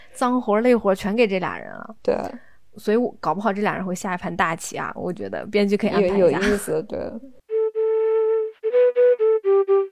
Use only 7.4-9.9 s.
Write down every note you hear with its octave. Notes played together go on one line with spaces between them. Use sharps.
A4
A4
A4
B4
B4
A4
G4
G4